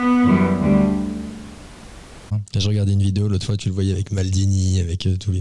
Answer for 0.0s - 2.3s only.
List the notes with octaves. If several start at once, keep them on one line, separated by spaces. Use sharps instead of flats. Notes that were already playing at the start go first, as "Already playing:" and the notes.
Already playing: B3
F#2 E3 G3
D2 D3 G3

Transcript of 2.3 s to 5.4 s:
hein. Je regardais une vidéo l'autre fois, tu le voyais avec Maldini, avec euh, tous les.